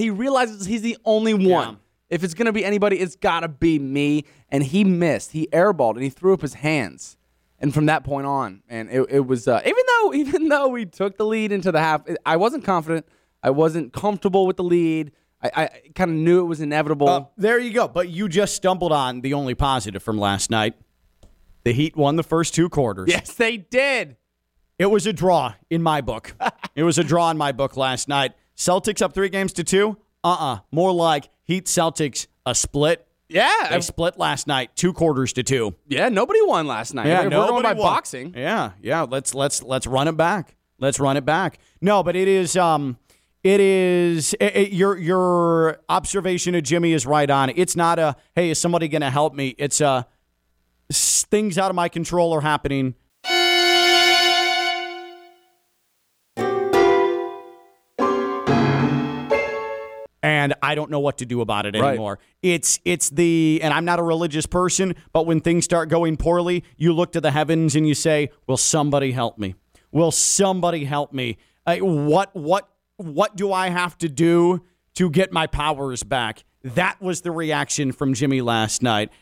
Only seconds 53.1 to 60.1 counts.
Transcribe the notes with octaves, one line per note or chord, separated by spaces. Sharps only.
F4 F#5
C4 F#4 G4
F4 G4 B4
B3 C#4 G4 C6 D6
G#1 D#2 A2 C#3
E2 D3 A4
A4 C#5 C7 E7